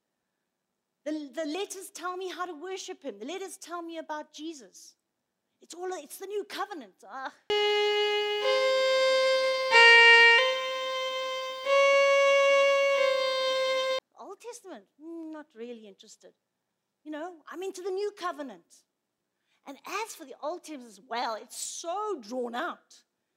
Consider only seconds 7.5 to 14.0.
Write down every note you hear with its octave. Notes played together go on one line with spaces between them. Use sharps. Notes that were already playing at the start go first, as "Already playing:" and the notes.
Already playing: G#4
C5
A#4
C5
C#5
C5